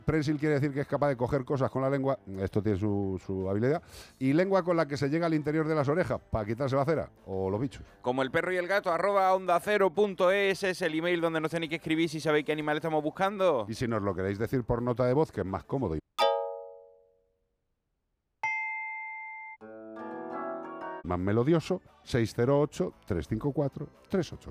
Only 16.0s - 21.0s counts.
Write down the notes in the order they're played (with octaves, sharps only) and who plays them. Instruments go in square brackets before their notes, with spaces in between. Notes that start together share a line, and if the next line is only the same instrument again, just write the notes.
[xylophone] A#4 C#5 E5 G#5 A#5 D#6
[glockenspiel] A5 C7
[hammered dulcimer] A2
B2 A#3
E3
G3 B3 C#4 E4
A#4 C#5
D#4 F#4 A#5 B5